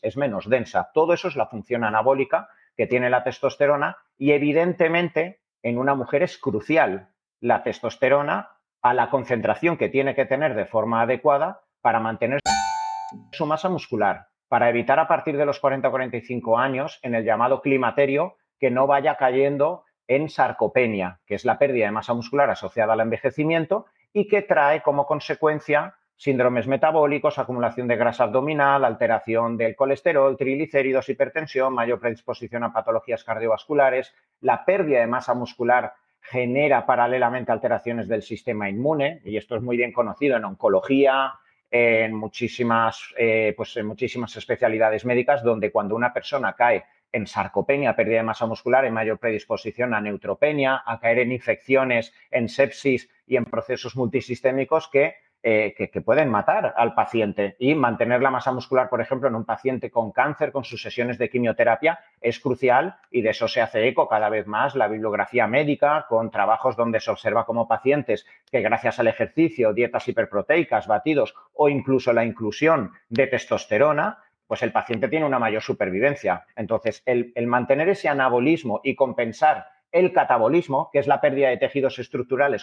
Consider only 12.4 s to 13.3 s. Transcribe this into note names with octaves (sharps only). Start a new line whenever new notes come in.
F#5 G5 A5